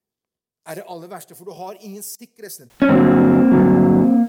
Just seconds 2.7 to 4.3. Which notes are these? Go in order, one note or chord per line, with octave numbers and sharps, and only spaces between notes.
C#4
G2 D3 F#3 A#3 C4
G2 D3 F#3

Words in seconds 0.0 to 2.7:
er det aller verste, for du har ingen sikkerhetsnett.